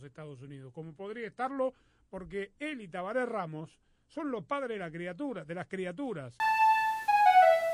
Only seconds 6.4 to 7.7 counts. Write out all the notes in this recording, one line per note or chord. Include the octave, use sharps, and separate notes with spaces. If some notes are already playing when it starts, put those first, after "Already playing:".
Already playing: A5
G#5
F#5
E5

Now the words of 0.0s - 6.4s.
Estados Unidos, como podría estarlo porque él y Tabaré Ramos son los padres de la criatura, de las criaturas.